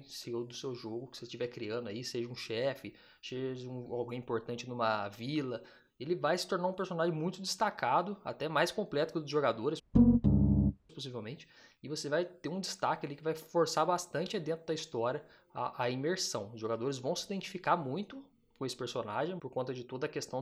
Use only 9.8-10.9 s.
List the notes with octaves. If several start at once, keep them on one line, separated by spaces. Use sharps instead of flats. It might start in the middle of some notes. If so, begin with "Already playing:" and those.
F#1 A#3 B3
C#2 G2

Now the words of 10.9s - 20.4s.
possivelmente, e você vai ter um destaque ali que vai forçar bastante dentro da história a, a imersão. Os jogadores vão se identificar muito com esse personagem, por conta de toda a questão